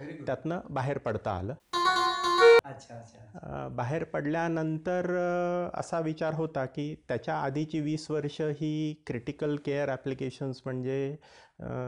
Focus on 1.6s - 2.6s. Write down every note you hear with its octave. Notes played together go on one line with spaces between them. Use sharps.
F4
F#4
F4
F4
F#4 A#4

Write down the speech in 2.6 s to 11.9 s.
अच्छा अच्छा अ, बाहेर पडल्यानंतर असा विचार होता की त्याच्या आधीची वीस वर्ष ही क्रिटिकल केअर ॲप्लिकेशन्स म्हणजे